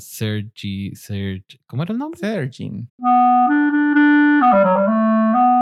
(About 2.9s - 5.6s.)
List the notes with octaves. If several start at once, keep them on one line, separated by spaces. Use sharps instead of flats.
B3
D4
D4
D4
B3
G3
F#3
G3
A3
B3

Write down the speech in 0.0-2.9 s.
Sergi, Sergi, ¿cómo era el nombre? Sergin.